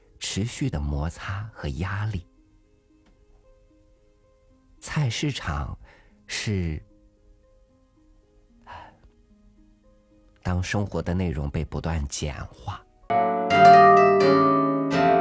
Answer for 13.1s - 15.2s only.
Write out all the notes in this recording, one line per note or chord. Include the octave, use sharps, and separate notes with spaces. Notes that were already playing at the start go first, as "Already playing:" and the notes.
Already playing: A2 F#3 A#3 D4 F#5
G2 D#3 G3 F5
D5
D#5
E5
D#3 G#3 C#4 E4 D5
E2 C3 F3 A3 D4